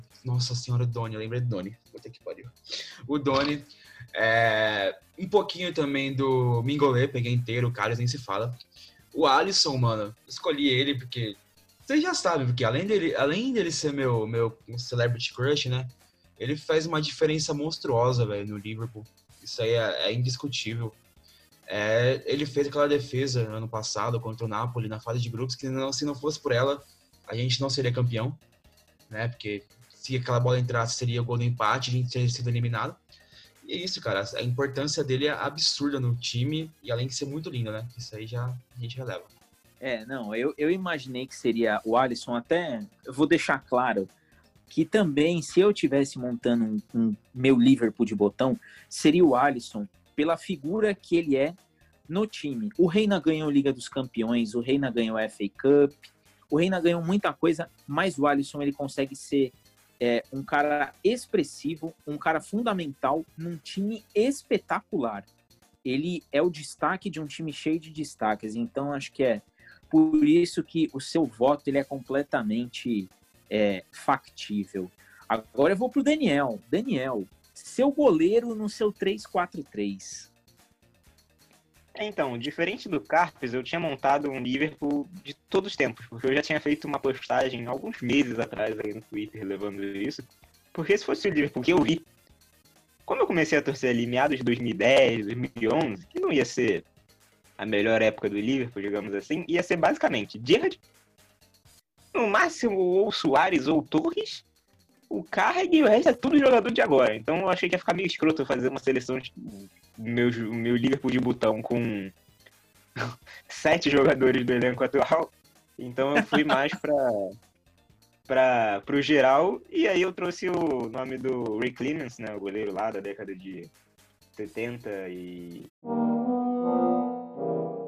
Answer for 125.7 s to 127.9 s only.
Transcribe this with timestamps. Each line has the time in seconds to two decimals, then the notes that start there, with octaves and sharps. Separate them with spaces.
125.85 G2 D#3 G3 A#3
126.23 B3
126.60 A#2 F3
127.35 E2 C#3 E3 G3 A#3